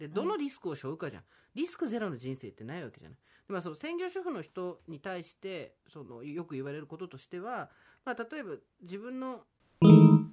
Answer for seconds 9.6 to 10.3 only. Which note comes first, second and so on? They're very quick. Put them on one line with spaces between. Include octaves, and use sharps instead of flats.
E3 G#3 A3 D#3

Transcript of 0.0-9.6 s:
でどのリスクを背負うかじゃん。リスクゼロの人生ってないわけじゃない。で、まあ、その専業主婦の人に対してそのよく言われることとしては、まあ、例えば自分の